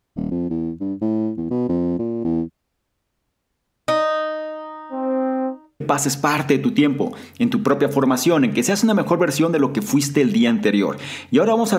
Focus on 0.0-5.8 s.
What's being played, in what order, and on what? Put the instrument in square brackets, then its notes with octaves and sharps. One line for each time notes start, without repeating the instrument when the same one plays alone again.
[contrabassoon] D#1
F2
E2
G2
A2
E2
B2
F2
A#2
E2
[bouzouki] D#4
[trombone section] C4